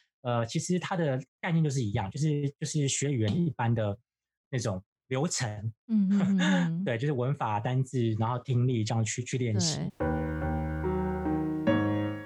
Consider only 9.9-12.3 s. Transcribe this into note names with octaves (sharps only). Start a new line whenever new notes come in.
D#2 B4
D#2
F#3
D#3
G#2 C#5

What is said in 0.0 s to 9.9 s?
呃其实它的概念就是一样，就是就是学语言一般的那种流程，嗯嗯嗯嗯， 对，就是文法、单字，然后听力这样去去练习。